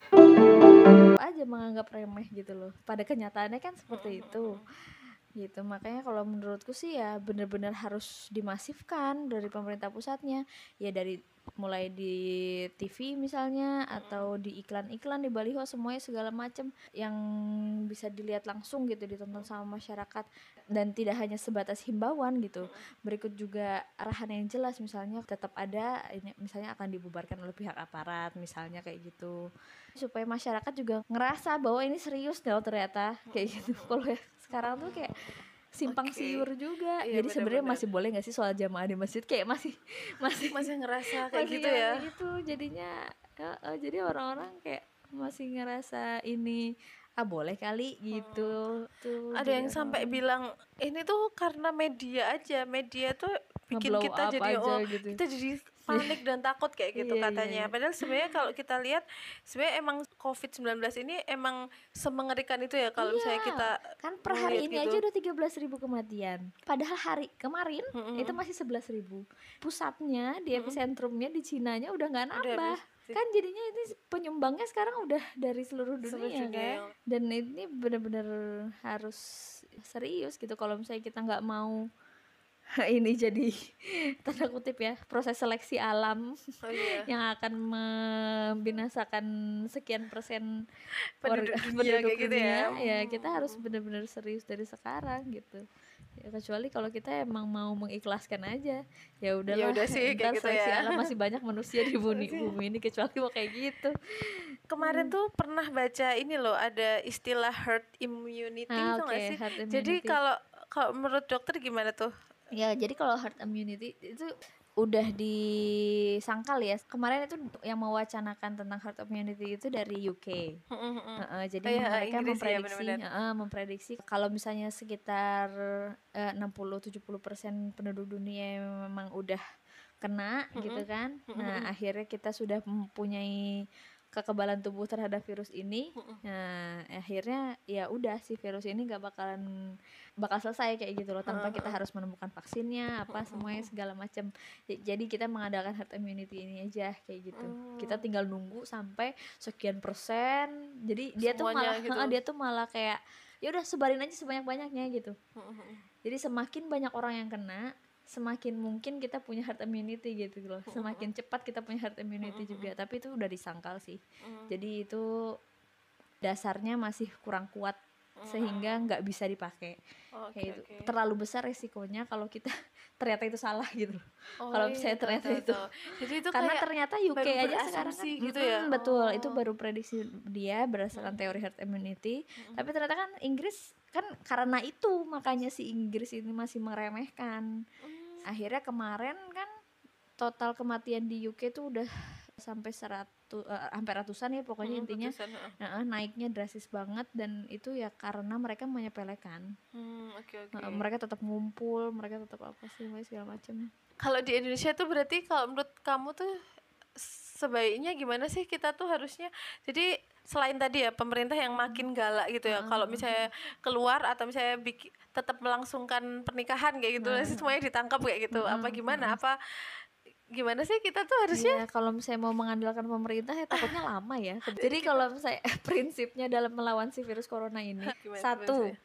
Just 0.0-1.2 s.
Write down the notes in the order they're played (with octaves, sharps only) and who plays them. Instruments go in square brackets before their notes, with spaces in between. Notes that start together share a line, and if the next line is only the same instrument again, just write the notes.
[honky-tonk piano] E4 G4
A3
E4 G4
G3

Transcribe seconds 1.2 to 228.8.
aja menganggap remeh gitu loh. Pada kenyataannya kan seperti itu. gitu makanya kalau menurutku sih ya bener-bener harus dimasifkan dari pemerintah pusatnya. Ya dari mulai di TV misalnya atau di iklan-iklan di baliho semuanya segala macam yang bisa dilihat langsung gitu ditonton sama masyarakat. Dan tidak hanya sebatas himbauan gitu berikut juga arahan yang jelas misalnya tetap ada ini misalnya akan dibubarkan oleh pihak aparat misalnya kayak gitu. Supaya masyarakat juga ngerasa bahwa ini serius loh ternyata kayak gitu. Kalau ya sekarang tuh kayak simpang Oke. siur juga. Iya, jadi sebenarnya masih boleh nggak sih soal jamaah di masjid? Kayak masih masih masih ngerasa kayak masih gitu ya? gitu. Jadinya ya, eh, jadi orang-orang kayak masih ngerasa ini ah boleh kali gitu. tuh ada yang sampai bilang ini tuh karena media aja. Media tuh bikin Nge-blow kita jadi aja oh gitu. kita jadi panik dan takut kayak gitu Iya, iya, katanya iya. padahal sebenarnya kalau kita lihat sebenarnya emang covid 19 ini emang semengerikan itu ya kalau misalnya Iya, kita kan per hari ini gitu. aja udah 13.000 ribu kematian padahal hari kemarin itu masih 11.000 ribu pusatnya di epicentrumnya di Cinanya udah nggak nambah habis. kan jadinya ini penyumbangnya sekarang udah dari seluruh dunia, Seluruh dunia. kan dan ini benar-benar harus serius gitu kalau misalnya kita nggak mau ini jadi tanda kutip ya proses seleksi alam oh iya. yang akan membinasakan sekian persen Penduduk dunia penduduk kayak gitu ya. dunia, ya kita harus benar-benar serius dari sekarang gitu. Ya, kecuali kalau kita emang mau mengikhlaskan aja. Ya udahlah udah sih, kayak gitu seleksi ya. alam masih banyak manusia di bumi bumi ini kecuali mau kayak gitu. Kemarin tuh pernah baca ini loh ada istilah herd immunity Ah, nggak oke, sih? herd jadi kalau kalau menurut dokter gimana tuh Ya, jadi kalau herd immunity itu udah disangkal ya. Kemarin itu yang mewacanakan tentang herd immunity itu dari UK. Heeh, jadi Oh iya, mereka Inggris ya, memprediksi, benar-benar. heeh, memprediksi kalau misalnya sekitar eh, 60-70% penduduk dunia memang udah kena gitu kan. Nah, akhirnya kita sudah mempunyai kekebalan tubuh terhadap virus ini. Nah, akhirnya ya udah si virus ini gak bakalan bakal selesai kayak gitu loh tanpa kita harus menemukan vaksinnya apa semuanya segala macam. Jadi kita mengandalkan herd immunity ini aja kayak gitu. Kita tinggal nunggu sampai sekian persen. Jadi dia tuh malah gitu. dia tuh malah kayak ya udah sebarin aja sebanyak-banyaknya gitu. Jadi semakin banyak orang yang kena, semakin mungkin kita punya herd immunity gitu loh. Semakin cepat kita punya herd immunity juga. Tapi itu udah disangkal sih. Jadi itu dasarnya masih kurang kuat sehingga nggak bisa dipakai. Oke, Kayak itu. oke. Terlalu besar resikonya kalau kita ternyata itu salah gitu. Oh, kalau iya, tahu, ternyata tahu, itu. jadi itu Karena ternyata UK aja sekarang kan gitu ya? Betul, Oh. itu baru prediksi dia berdasarkan teori herd immunity. Tapi ternyata kan Inggris kan karena itu makanya si Inggris ini masih meremehkan. Hmm. Akhirnya kemarin kan total kematian di UK tuh udah sampai 100 eh, hampir ratusan ya pokoknya Mm, intinya ratusan. Nah, naiknya drastis banget dan itu ya karena mereka menyepelekan. Hmm, oke oke. Nah, mereka tetap ngumpul, mereka tetap apa sih segala macam. Kalau di Indonesia tuh berarti kalau menurut kamu tuh sebaiknya gimana sih kita tuh harusnya jadi selain tadi ya pemerintah yang makin galak gitu ya kalau misalnya keluar atau misalnya bikin tetap melangsungkan pernikahan kayak gitu. Sih semuanya ditangkap kayak gitu. Apa gimana? apa gimana sih kita tuh harusnya? Iya, kalau misalnya mau mengandalkan pemerintah ya takutnya lama ya. Jadi kalau misalnya prinsipnya dalam melawan si virus corona ini, Gimana satu